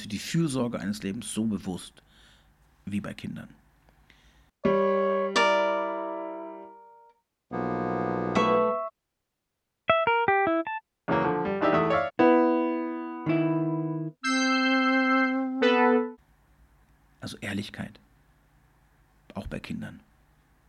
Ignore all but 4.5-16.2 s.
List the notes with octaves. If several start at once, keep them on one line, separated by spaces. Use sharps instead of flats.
G3 C#5
E4 A#4 D5
B1 F3 A#3 B3
A3 B4 E5 C#6
E5
A#4
G4
E4
A5
E2 C#3 E3 F#3 A#3
D3 F3
G3
A#1 E3 D4 D#4 G4 E5
E2 A3 E4 E5 D#6 E6
C#5 D5 E5 F5
B3 E4
D#3 E4
C4 E6 G6 C7
B3 A4 B4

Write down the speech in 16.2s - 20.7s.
Also Ehrlichkeit. Auch bei Kindern.